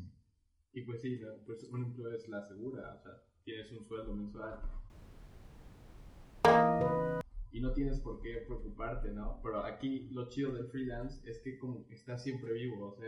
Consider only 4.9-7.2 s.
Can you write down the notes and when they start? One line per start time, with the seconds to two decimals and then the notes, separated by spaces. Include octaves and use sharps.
6.45 E3 A#3 D#5
6.80 C#3 B4